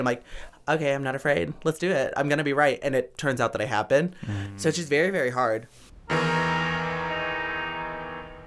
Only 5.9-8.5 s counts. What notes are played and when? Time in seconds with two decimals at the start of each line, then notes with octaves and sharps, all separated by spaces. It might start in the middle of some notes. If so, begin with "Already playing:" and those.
6.10 E2 D#3 E3 A#4
7.10 D#4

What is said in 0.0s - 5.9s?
And I'm like, okay, I'm not afraid. Let's do it. I'm gonna be right. And it turns out that I have been. So it's just very, very hard.